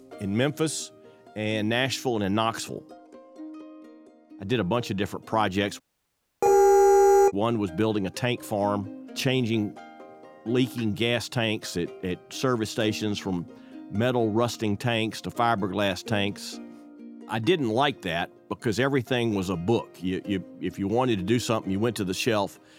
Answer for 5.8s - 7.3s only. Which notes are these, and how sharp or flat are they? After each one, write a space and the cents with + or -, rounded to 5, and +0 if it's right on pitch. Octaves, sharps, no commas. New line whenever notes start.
G4 +0 A#4 +0 G#5 -35